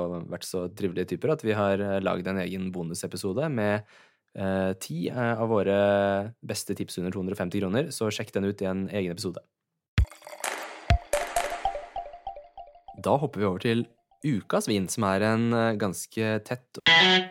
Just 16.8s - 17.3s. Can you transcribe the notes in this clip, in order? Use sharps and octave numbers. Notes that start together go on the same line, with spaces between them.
E3
F#3